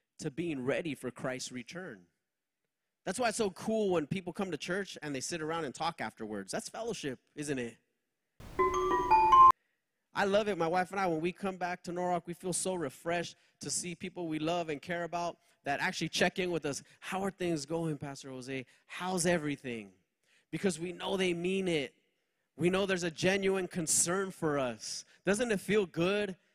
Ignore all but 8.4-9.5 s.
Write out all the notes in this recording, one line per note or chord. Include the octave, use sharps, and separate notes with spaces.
F#4
D6
F4
A5
C6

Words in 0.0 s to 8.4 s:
to being ready for Christ's return. That's why it's so cool when people come to church and they sit around and talk afterwards. That's fellowship, isn't it?